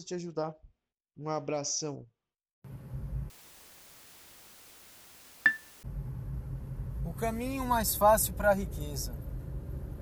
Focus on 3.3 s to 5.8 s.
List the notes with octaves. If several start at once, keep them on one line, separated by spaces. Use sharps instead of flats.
A6